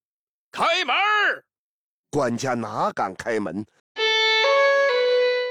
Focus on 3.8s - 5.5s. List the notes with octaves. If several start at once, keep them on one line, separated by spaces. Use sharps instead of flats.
A4
C#5
B4